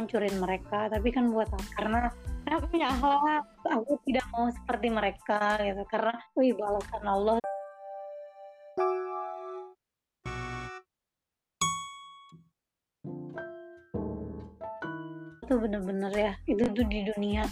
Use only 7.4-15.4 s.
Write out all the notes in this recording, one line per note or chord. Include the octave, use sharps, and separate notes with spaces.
D5 G5
F#4 E5 F#5 G#5 D6 E6
A#1 B2 F#4 C#6 D6 E6
C#6
D3 F3 C4
F4 E5 G6
D#1 A1 D#2 G#3 A3
E5 A5
D#3 E4 C#6 F#6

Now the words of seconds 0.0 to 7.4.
hancurin mereka tapi kan buat karena karena aku punya akhlak aku tidak mau seperti mereka gitu. Karena wih balasan Allah